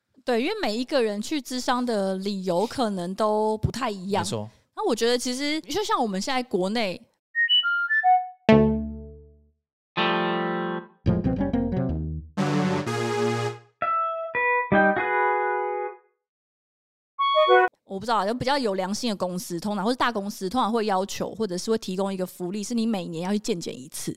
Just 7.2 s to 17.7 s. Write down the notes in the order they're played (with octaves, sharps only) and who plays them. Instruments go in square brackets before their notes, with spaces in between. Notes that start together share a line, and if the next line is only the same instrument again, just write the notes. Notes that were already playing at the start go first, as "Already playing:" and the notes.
[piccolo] A#6
F#7
F6
A6
F#5
[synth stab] D2 A3
[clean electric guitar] F3 G3 A3
[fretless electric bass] F1 A2 F3 G#3
C2 B2 F3 C4
F#1 G3 C#4
F1 A#3 C4
C3 F#3
D#2
[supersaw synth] G2 D3 F#3
A#2 G#4
[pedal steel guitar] E5
B4
G3 D#4 G5
F#4 G#4 B4
[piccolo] C#6
[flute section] D#5
F#4 B4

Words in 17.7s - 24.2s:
我不知道，就比较有良心的公司，通常或是大公司，通常会要求或者是会提供一个福利，是你每年要去健检一次。